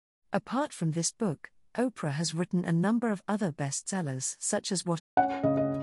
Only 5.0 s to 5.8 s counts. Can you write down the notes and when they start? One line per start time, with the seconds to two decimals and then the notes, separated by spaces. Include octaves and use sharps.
5.17 C#4 F#5
5.43 C#3 D#5
5.57 D#5